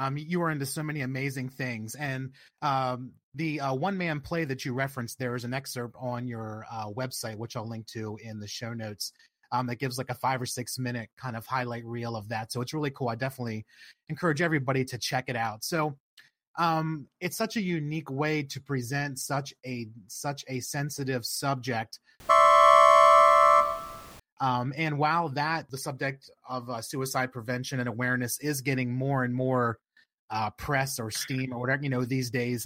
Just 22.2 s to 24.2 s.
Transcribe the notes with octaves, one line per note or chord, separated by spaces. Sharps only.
D5 E5 C6 C#6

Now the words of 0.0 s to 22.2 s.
Um, you are into so many amazing things, and um, the uh, one man play that you referenced there is an excerpt on your uh, website, which I'll link to in the show notes. Um, that gives like a five or six minute kind of highlight reel of that. So it's really cool. I definitely encourage everybody to check it out. So um, it's such a unique way to present such a such a sensitive subject.